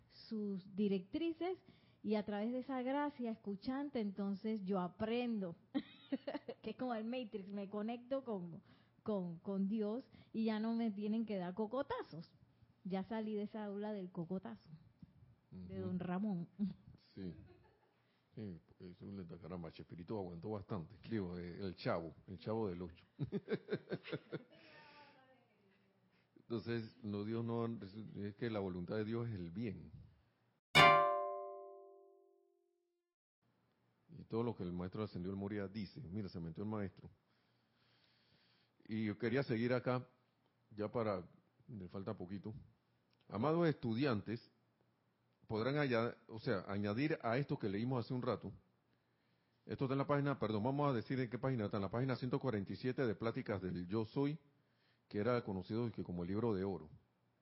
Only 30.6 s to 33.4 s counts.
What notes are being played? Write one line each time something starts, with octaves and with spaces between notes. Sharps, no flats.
F4 G4 D5 F#5